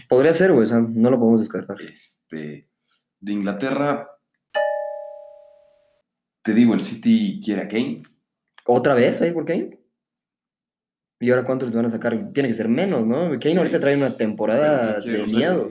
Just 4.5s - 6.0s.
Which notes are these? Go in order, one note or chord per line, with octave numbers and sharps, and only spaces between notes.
D5 D#5 G#5 A6 F#7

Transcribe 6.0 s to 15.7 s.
te digo, el City quiere a Kane. ¿Otra vez ahí por Kane? ¿Y ahora cuánto les van a sacar? Tiene que ser menos, ¿no? Kane Sí. ahorita trae una temporada quiere- de o sea, miedo.